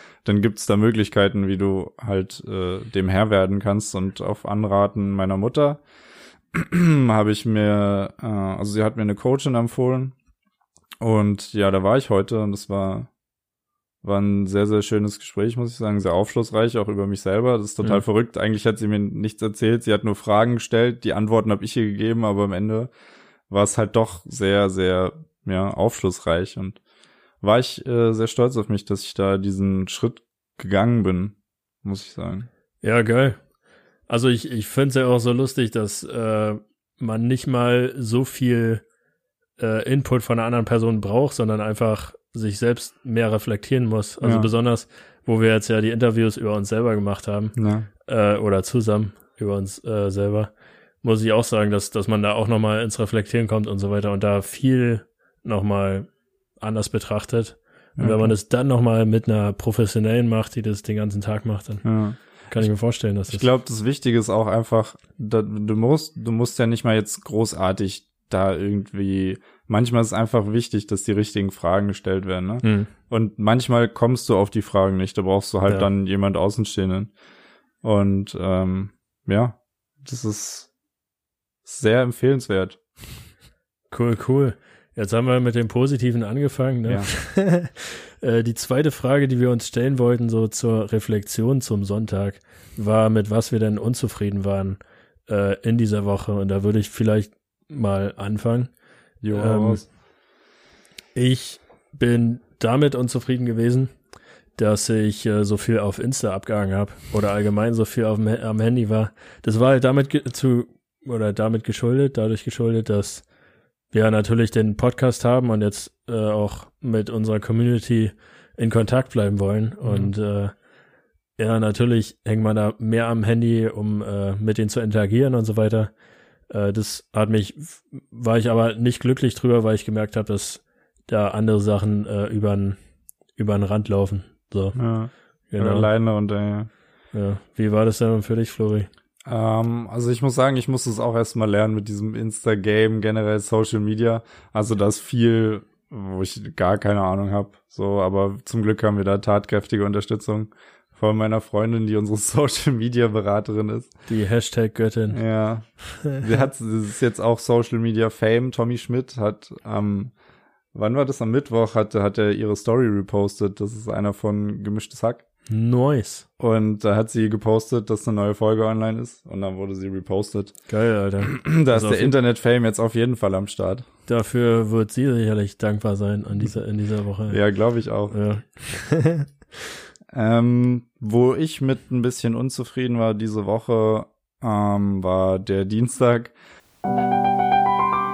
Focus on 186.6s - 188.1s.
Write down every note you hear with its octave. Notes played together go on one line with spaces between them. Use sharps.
B2 G3 F#5
F#5
G5
G5
F#5
G5
B5
C6
D6